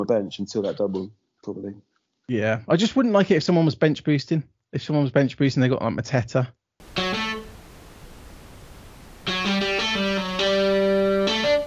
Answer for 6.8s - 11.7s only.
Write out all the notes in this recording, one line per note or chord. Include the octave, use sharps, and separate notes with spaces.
F#3
A3
F#3
G3
G3
A3
G3
F#3
G3
A3
D4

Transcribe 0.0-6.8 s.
bench until that double, probably. Yeah, I just wouldn't like it if someone was bench boosting. If someone was bench boosting, they got like Mateta.